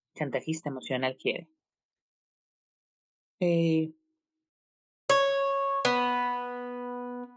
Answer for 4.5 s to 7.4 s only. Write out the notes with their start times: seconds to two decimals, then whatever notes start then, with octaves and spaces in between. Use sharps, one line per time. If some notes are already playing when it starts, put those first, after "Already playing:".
5.10 C#5
5.85 B3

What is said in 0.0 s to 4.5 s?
chantajista emocional quiere. Eh,